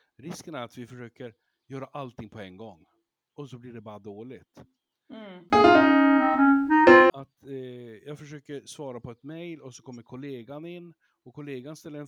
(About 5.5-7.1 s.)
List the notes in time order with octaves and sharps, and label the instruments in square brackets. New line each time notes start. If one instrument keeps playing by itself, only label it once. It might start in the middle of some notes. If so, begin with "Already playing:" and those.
[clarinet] A#3 [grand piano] G#4
[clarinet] D#4 [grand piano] F4
[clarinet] C#4 [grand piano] D#4
[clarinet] C4
C#4
D#4
[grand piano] C4 [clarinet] F4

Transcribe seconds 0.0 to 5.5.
risken är att vi försöker göra allting på en gång och så blir det bara dåligt. Mm.